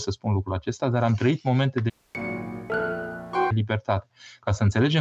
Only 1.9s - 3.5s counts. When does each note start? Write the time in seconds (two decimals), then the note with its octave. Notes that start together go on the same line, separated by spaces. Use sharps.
2.15 G#1 A#2 F#3 C#7
2.70 F1 A#1 A4 E5 F6 F#6
3.33 F#4 G5 C6 C#6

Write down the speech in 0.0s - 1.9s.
să spun lucrul acesta, dar am trăit momente de